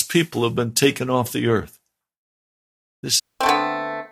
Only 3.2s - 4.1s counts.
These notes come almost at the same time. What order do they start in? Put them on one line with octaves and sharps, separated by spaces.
C4 A3 D3 B3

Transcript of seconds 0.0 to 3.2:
people have been taken off the earth. This